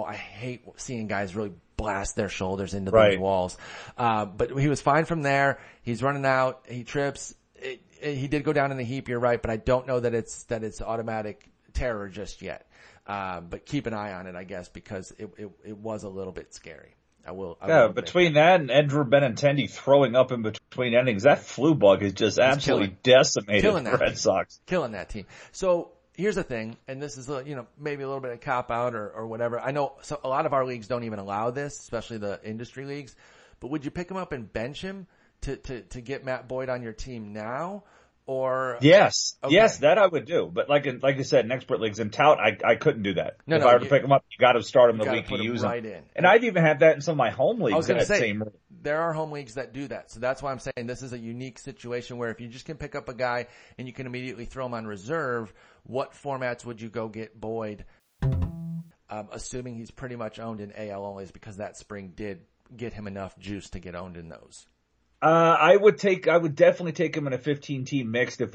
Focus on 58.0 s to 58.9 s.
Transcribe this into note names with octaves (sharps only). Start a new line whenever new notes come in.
C3
F2
E3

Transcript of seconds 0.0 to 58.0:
I hate seeing guys really blast their shoulders into right. those walls. Uh, but he was fine from there. He's running out. He trips. It, it, he did go down in the heap. You're right, but I don't know that it's that it's automatic terror just yet. Uh, but keep an eye on it, I guess, because it, it, it was a little bit scary. I will. I yeah, will between that and Andrew Benintendi throwing up in between innings, that flu bug is just absolutely killing, decimated killing the Red team. Sox. Killing that team. So here's the thing, and this is a, you know maybe a little bit of cop out or, or whatever. I know so a lot of our leagues don't even allow this, especially the industry leagues. But would you pick him up and bench him to to to get Matt Boyd on your team now? Or yes, okay. yes, that I would do. But like like I said, in expert leagues in tout, I I couldn't do that. No, if no, I were to pick them up, you got to start them the week you use right them. In. And I've even had that in some of my home leagues. I was going to say same... there are home leagues that do that, so that's why I'm saying this is a unique situation where if you just can pick up a guy and you can immediately throw him on reserve, what formats would you go get Boyd?